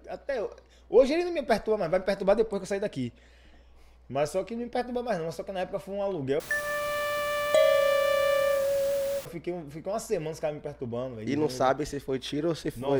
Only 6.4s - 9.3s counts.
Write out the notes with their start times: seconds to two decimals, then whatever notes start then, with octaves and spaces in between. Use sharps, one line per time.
6.51 D5 A6
7.54 C#5 D#5